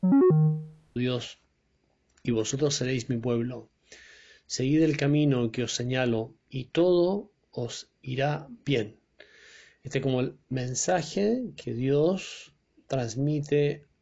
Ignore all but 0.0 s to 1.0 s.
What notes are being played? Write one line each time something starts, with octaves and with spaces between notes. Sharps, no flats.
F#3
C#4
F#4
D#3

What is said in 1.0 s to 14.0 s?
Dios y vosotros seréis mi pueblo. Seguid el camino que os señalo y todo os irá bien. Este es como el mensaje que Dios transmite